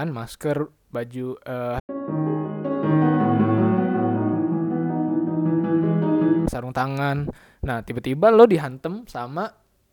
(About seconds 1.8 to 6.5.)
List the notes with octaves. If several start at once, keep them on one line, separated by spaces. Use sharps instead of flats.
C#4
D#3
G#4
G#3
C#4
D#3
B3
A2
A2
F#3
B3
A2
D#4
E3
E3
B3
D#4
E3
D#4
E3
E3
G#3
D#4
E3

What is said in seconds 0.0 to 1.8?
kan. Masker baju eh,